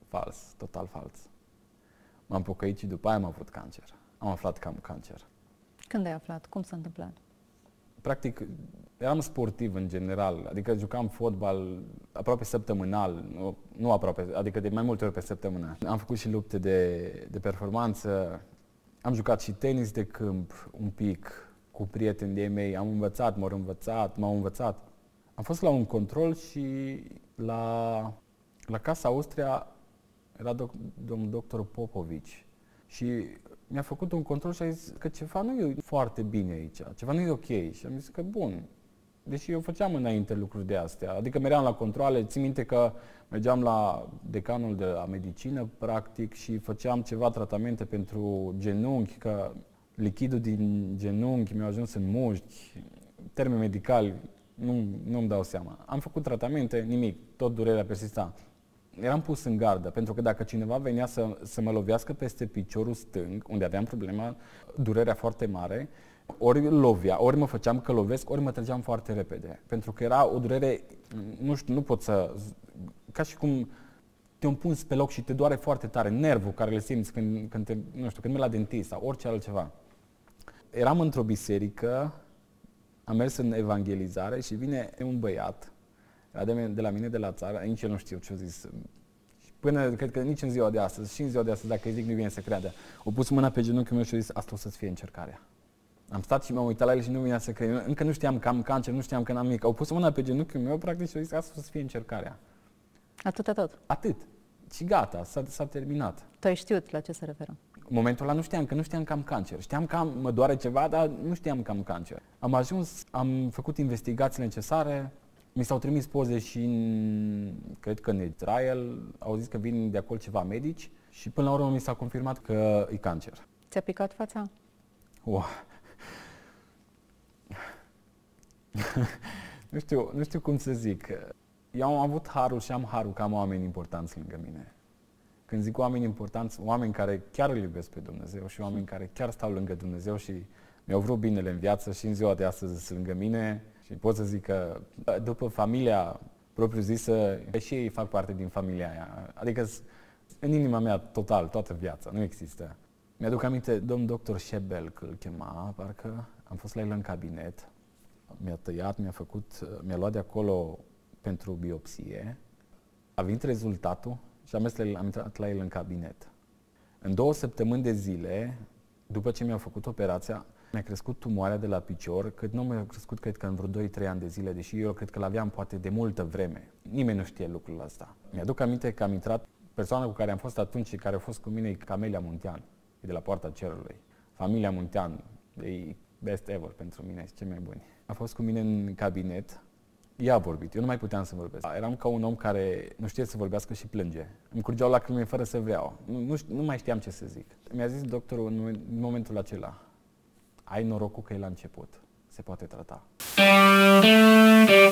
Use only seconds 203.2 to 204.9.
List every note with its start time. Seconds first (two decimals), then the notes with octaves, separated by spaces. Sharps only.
203.39 G3
204.03 A3
204.69 G3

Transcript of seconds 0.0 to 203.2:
Fals, total fals. M-am pocăit și după aia am avut cancer. Am aflat că am cancer. Când ai aflat? Cum s-a întâmplat? Practic, eram sportiv în general, adică jucam fotbal aproape săptămânal, nu, nu aproape, adică de mai multe ori pe săptămână. Am făcut și lupte de, de performanță, am jucat și tenis de câmp un pic cu prieteni de mei, am învățat, m-au învățat, m-au învățat. Am fost la un control și la, la Casa Austria era doc, domnul doctor Popovici și mi-a făcut un control și a zis că ceva nu e foarte bine aici, ceva nu e ok. Și am zis că bun, deși eu făceam înainte lucruri de astea, adică meream la controle, țin minte că mergeam la decanul de la medicină, practic, și făceam ceva tratamente pentru genunchi, că lichidul din genunchi mi-a ajuns în mușchi, termeni medicali, nu, nu-mi dau seama. Am făcut tratamente, nimic, tot durerea persista. Eram pus în gardă, pentru că dacă cineva venea să, să mă lovească peste piciorul stâng, unde aveam problema, durerea foarte mare, ori lovea, ori mă făceam că lovesc, ori mă trăgeam foarte repede. Pentru că era o durere, nu știu, nu pot să... ca și cum te împunzi pe loc și te doare foarte tare nervul care le simți când, când te, nu știu, când mergi la dentist sau orice altceva eram într-o biserică, am mers în evangelizare și vine un băiat, era de, de la mine de la țară, nici eu nu știu ce a zis. Până, cred că nici în ziua de astăzi, și în ziua de astăzi, dacă îi zic, nu vine să creadă. O pus mâna pe genunchiul meu și a zis, asta o să-ți fie încercarea. Am stat și m-am uitat la el și nu vinea să cred. Încă nu știam că am cancer, nu știam că n-am nimic. Au pus mâna pe genunchiul meu, practic, și a zis, asta o să fie încercarea. Atât tot? Atât. Și gata, s-a, s-a terminat. Tu ai știut la ce se referă? În momentul ăla nu știam, că nu știam că am cancer. Știam că am, mă doare ceva, dar nu știam că am cancer. Am ajuns, am făcut investigațiile necesare, mi s-au trimis poze și în, cred că în Israel, au zis că vin de acolo ceva medici și până la urmă mi s-a confirmat că e cancer. Ți-a picat fața? Wow. nu, știu, nu știu cum să zic. Eu am avut harul și am harul că am oameni importanți lângă mine. Când zic oameni importanți, oameni care chiar îl iubesc pe Dumnezeu și oameni care chiar stau lângă Dumnezeu și mi-au vrut binele în viață și în ziua de astăzi sunt lângă mine și pot să zic că după familia propriu-zisă, și ei fac parte din familia aia. Adică în inima mea total, toată viața, nu există. Mi-aduc aminte, domn doctor Shebel, că îl chema, parcă am fost la el în cabinet, mi-a tăiat, mi-a făcut, mi-a luat de acolo pentru biopsie, a venit rezultatul și am, mers la, am intrat la el în cabinet. În două săptămâni de zile, după ce mi-au făcut operația, mi-a crescut tumoarea de la picior, cât nu mi-a crescut, cred că în vreo 2-3 ani de zile, deși eu cred că l-aveam poate de multă vreme. Nimeni nu știe lucrul ăsta. Mi-aduc aminte că am intrat, persoana cu care am fost atunci și care a fost cu mine e Camelia Muntean. e de la poarta cerului. Familia Muntean, e best ever pentru mine, e cei mai buni. A fost cu mine în cabinet, ea a vorbit, eu nu mai puteam să vorbesc. Eram ca un om care nu știe să vorbească și plânge. Îmi curgeau lacrimi fără să vreau. Nu, nu, nu mai știam ce să zic. Mi-a zis doctorul în momentul acela, ai norocul că e la început, se poate trata.